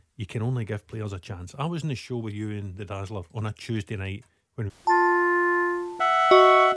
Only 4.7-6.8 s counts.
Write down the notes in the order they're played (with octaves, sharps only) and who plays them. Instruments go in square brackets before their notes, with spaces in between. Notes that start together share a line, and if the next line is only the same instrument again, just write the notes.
[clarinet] F4 [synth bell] A5
[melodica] E5 F#5
[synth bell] F#4 D#5 [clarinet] C#6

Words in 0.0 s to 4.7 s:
you can only give players a chance. I was in the show with you and the Dazzler on a Tuesday night when